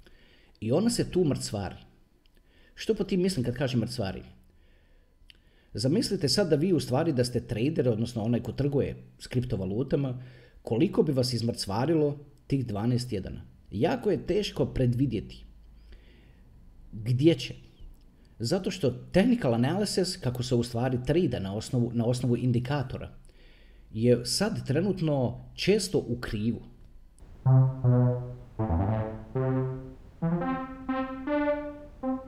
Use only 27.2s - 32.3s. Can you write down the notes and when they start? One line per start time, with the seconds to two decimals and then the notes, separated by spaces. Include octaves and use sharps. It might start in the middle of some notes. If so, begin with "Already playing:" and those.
27.46 C3
27.84 B2
28.59 A2
28.69 E2
28.79 G2
28.88 A2
29.35 C3
30.22 E3
30.31 F3
30.41 C4
30.88 C4
31.27 D4
32.03 C4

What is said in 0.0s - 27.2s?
i ona se tu mrcvari. Što po tim mislim kad kažem mrcvari? Zamislite sad da vi u stvari da ste trader, odnosno onaj ko trguje s kriptovalutama, koliko bi vas izmrcvarilo tih 12 jedana. Jako je teško predvidjeti gdje će, zato što technical analysis, kako se u stvari trade na osnovu, na osnovu indikatora, je sad trenutno često u krivu.